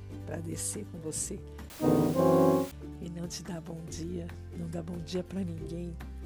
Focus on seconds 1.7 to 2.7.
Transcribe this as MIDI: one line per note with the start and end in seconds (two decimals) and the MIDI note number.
1.82 2.10 33
1.82 2.10 40
1.82 2.10 50
1.82 2.10 51
1.82 2.10 59
1.82 2.10 63
2.14 2.63 42
2.14 2.63 52
2.14 2.63 60
2.14 2.63 61
2.14 2.63 66
2.14 2.63 72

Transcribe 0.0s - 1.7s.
para descer com você